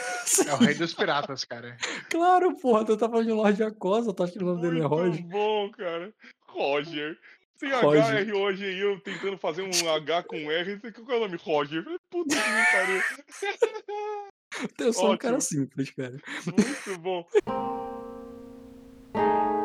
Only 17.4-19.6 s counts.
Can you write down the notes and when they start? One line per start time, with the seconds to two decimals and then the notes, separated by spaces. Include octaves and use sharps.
17.47 A#3 C4
19.15 A3 D#4 G#4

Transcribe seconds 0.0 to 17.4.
É o rei dos piratas, cara. Claro, porra, tu tá falando de Lorde Acosta, tu acha que o nome dele é Muito Roger? bom, cara. Roger. Tem Roger. H, R, O, G, I, eu tentando fazer um H com R. Qual é o nome? Roger. Eu falei, Puta que me pariu. Eu sou um Ótimo. cara simples, cara. Muito bom.